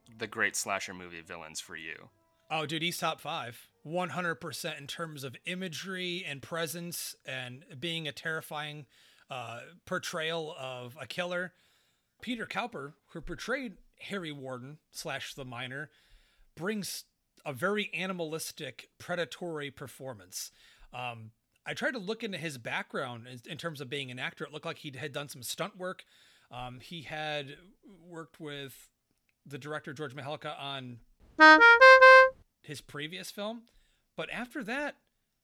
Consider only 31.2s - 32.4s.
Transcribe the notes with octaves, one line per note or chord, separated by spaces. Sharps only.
D#4
A#4
C5
C5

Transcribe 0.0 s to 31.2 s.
the great slasher movie villains for you? Oh, dude, he's top five. 100% in terms of imagery and presence and being a terrifying uh, portrayal of a killer. Peter Cowper, who portrayed Harry Warden slash the miner, brings a very animalistic, predatory performance. Um, I tried to look into his background in, in, terms of being an actor. It looked like he had done some stunt work. Um, he had worked with the director George Mihalka on